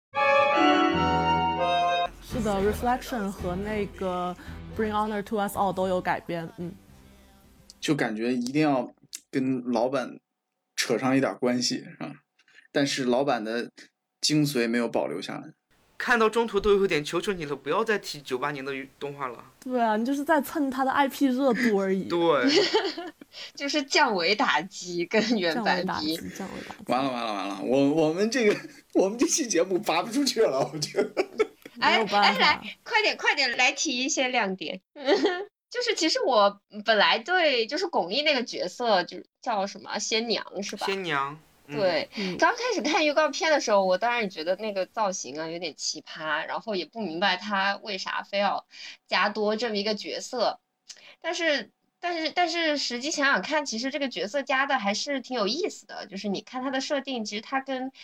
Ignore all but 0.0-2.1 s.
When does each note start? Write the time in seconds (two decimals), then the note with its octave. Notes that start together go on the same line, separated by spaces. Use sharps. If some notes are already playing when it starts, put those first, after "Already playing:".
0.15 C#5 D5 G#5 D6 E6
0.53 D4 E4 F#4 E5 F6 F#6
0.90 E2 F#5 A#5 F6
1.57 C5 F5 D#6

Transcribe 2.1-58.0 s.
是的，Reflection 和那个 Bring Honor to Us All 都有改编。嗯，就感觉一定要跟老板扯上一点关系，是吧？但是老板的精髓没有保留下来。看到中途都有点求求你了，不要再提九八年的动画了。对啊，你就是在蹭他的 IP 热度而已。对，就是降维打击跟原降维版比打击，。降维打击。完了完了完了，我我们这个我们这期节目发不出去了，我觉得。哎哎，来，快点快点来提一些亮点。就是其实我本来对就是巩俐那个角色，就是叫什么仙娘是吧？仙娘。嗯、，对，嗯刚开始看预告片的时候，我当然也觉得那个造型啊有点奇葩，然后也不明白他为啥非要加多这么一个角色，但是。但是但是实际想想看，其实这个角色加的还是挺有意思的。就是你看他的设定，其实他跟